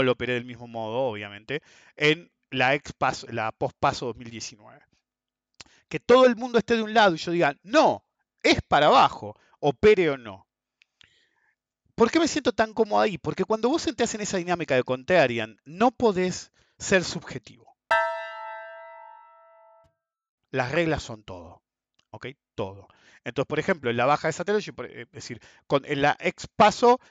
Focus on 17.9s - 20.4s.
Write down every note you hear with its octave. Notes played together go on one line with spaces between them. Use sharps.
E5 A5 A#5 E6 G6 A6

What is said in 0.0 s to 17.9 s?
lo operé del mismo modo, obviamente, en la, ex la post-paso 2019. Que todo el mundo esté de un lado y yo diga, no, es para abajo, opere o no. ¿Por qué me siento tan cómodo ahí? Porque cuando vos entras en esa dinámica de contrarian, no podés ser subjetivo.